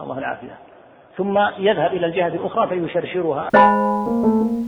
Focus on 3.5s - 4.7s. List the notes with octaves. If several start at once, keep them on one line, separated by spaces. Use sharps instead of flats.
G#3 C5 D#5 G#5 B5
A#3
A3
A#3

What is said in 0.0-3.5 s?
الله العافية. ثم يذهب إلى الجهة الأخرى فيشرشرها